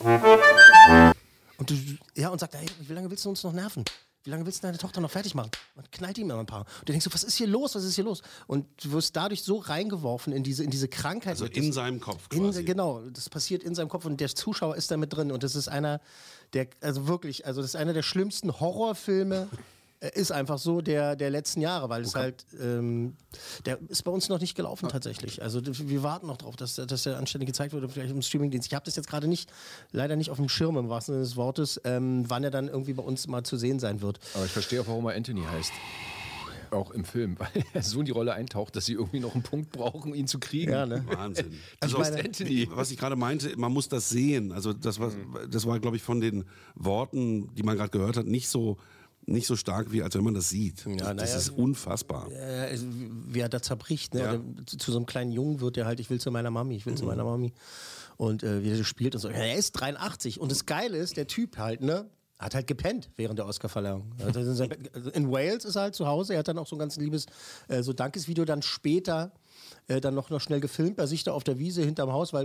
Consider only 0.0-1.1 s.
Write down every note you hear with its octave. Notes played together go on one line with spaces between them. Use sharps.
A#2
A3
D5
G6
A5
E2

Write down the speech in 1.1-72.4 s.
Und du, ja, und sagt, hey, wie lange willst du uns noch nerven? Wie lange willst du deine Tochter noch fertig machen? Und knallt ihm immer ein paar. Und du denkst so, was ist hier los? Was ist hier los? Und du wirst dadurch so reingeworfen in diese, in diese Krankheit. Also in seinem Kopf in, quasi. genau, das passiert in seinem Kopf und der Zuschauer ist damit drin. Und das ist einer der, also wirklich, also das ist einer der schlimmsten Horrorfilme. äh, Ist einfach so der, der letzten Jahre, weil es halt, ähm, der ist bei uns noch nicht gelaufen tatsächlich. Also wir warten noch drauf, dass, dass der anständig gezeigt wird, vielleicht im Streamingdienst. Ich habe das jetzt gerade nicht, leider nicht auf dem Schirm im wahrsten Sinne des Wortes, ähm, wann er dann irgendwie bei uns mal zu sehen sein wird. Aber ich verstehe auch, warum er Anthony heißt. Auch im Film, weil er so in die Rolle eintaucht, dass sie irgendwie noch einen Punkt brauchen, ihn zu kriegen. Ja, ne? Wahnsinn. Also ist Anthony. was ich gerade meinte, man muss das sehen. Also das war, das war, glaube ich, von den Worten, die man gerade gehört hat, nicht so nicht so stark, wie als wenn man das sieht. das, das naja. ist unfassbar. äh, wie er da zerbricht. Ne? Ja. Zu, so einem kleinen Jungen wird er halt, ich will zu meiner Mami, ich will zu meiner Mami. Und äh, wie er das spielt und so. Ja, er ist 83. Und das Geile ist, der Typ halt, ne? Hat halt gepennt während der Oscarverleihung. Also Bett- also in Wales ist er halt zu Hause. Er hat dann auch so ein ganz liebes äh, so Dankesvideo dann später äh, dann noch, noch schnell gefilmt bei sich da auf der Wiese hinterm Haus, weil